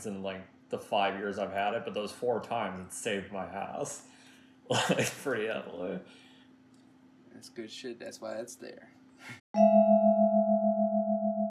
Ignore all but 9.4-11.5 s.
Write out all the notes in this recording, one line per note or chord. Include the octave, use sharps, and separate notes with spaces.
G#3 E5 F5